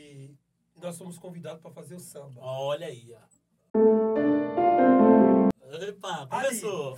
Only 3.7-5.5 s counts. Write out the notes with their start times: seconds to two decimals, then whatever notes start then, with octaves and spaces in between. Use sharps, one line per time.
3.74 A3 A4
4.16 D4 D5
4.57 F4 F5
4.78 C4 C5
4.99 A3 A4
5.20 G3 G4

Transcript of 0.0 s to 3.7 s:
Nós fomos convidados para fazer o samba. Olha aí, ó.